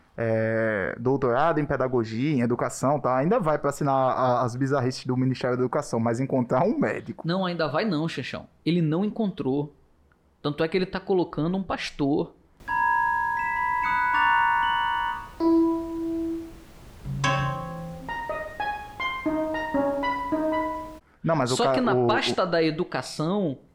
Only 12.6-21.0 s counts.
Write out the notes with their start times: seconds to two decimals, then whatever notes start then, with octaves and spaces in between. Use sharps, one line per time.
12.68 A#5 B5 G#6
13.37 B6 E7
13.56 B5
13.82 B5 D#6 F#6 C#7 E7
14.13 A#5 C#6 D6 F#6 A6 F7
14.63 F#7
15.40 E4
17.05 C#3 F#3
17.24 C4 C#5
17.39 E3
18.09 A#5
18.29 D#5
18.60 G#5
19.00 C6
19.26 D#4
19.54 A#5
19.74 C#4
20.03 B5
20.32 D#4
20.52 B5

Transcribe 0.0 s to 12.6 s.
é, doutorado em pedagogia, em educação, tá? Ainda vai pra assinar a- as bizarrices do Ministério da Educação, mas encontrar um médico. Não, ainda vai não, Xaxão. Ele não encontrou. Tanto é que ele tá colocando um pastor.